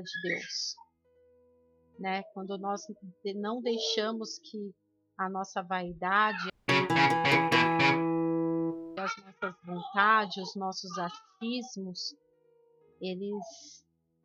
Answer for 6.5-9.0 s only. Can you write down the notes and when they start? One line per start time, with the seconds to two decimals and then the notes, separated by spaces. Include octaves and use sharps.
6.69 C#3 F#3
6.90 E3
6.96 C#3
7.10 E3
7.25 C#3
7.32 E3
7.52 B2 E3
7.80 C#3